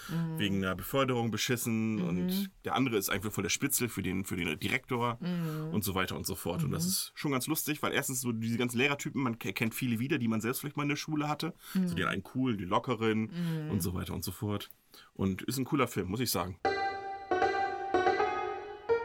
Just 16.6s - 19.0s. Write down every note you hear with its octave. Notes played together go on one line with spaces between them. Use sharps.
G4
F#4
G4
F#4
G4
G#4
A#4